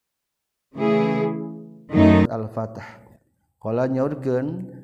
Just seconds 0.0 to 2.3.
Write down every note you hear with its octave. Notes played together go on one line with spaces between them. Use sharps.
C#3 E3 A3 E4 G#4
F#2 D#3 A3 D#4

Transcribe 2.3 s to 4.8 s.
Al-Fatah Kala nyaurkeun